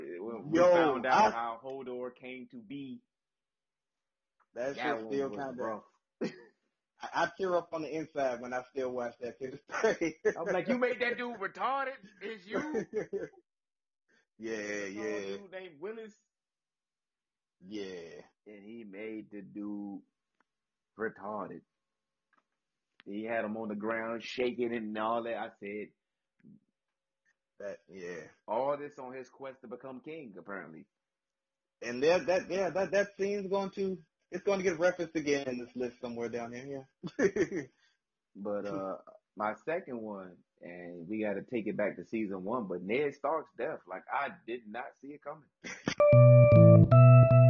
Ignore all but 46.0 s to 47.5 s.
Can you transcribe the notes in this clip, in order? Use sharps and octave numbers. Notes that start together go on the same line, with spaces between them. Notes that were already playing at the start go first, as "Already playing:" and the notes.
Already playing: D5
B2
A2 E3
B2 E5
B2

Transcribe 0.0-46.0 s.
When we Yo, found out I- Hodor came to be, That that shit still kind of, rough. I, I tear up on the inside when I still watch that to this day. I'm like, you made that dude retarded. It's you. yeah, Some yeah, dude named Wylis, yeah. and he made the dude retarded. He had him on the ground shaking and all that. I said, That, yeah. all this on his quest to become king, apparently. And that, that, yeah, that, that scene's going to, it's going to get referenced again in this list somewhere down here, yeah. But uh, my second one, and we got to take it back to season one. But Ned Stark's death, like I did not see it coming.